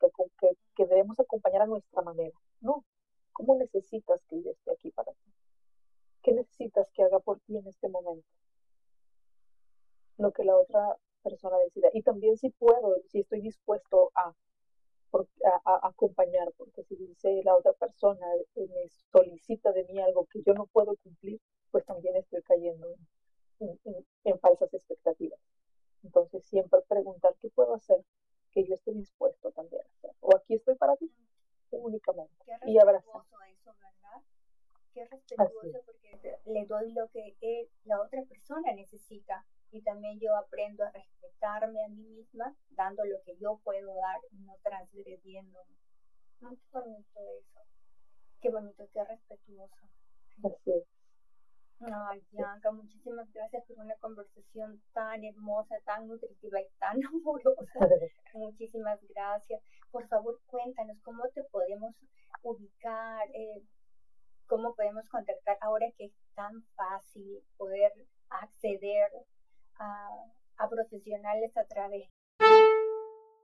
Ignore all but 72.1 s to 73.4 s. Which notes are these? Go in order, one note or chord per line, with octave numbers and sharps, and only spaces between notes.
A4